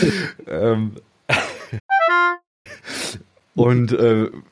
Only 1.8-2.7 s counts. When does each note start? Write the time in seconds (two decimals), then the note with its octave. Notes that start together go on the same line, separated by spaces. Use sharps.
1.90 G5
2.00 E5
2.09 F4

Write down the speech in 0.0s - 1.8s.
ähm,